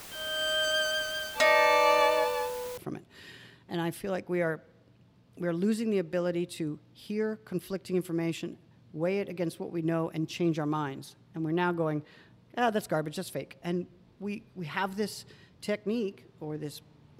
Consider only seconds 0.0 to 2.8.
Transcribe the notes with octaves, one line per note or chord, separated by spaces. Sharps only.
D#5 G6
D#4 B4 D5 A5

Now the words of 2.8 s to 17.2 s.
from it. And I feel like we are we're losing the ability to hear conflicting information, weigh it against what we know, and change our minds. And we're now going, ah, that's garbage, that's fake. And we, we have this technique or this